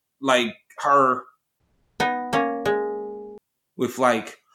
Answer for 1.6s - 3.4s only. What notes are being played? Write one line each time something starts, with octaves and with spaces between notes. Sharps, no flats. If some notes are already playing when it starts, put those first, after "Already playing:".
B3 D#4
A#3 C#4
G#3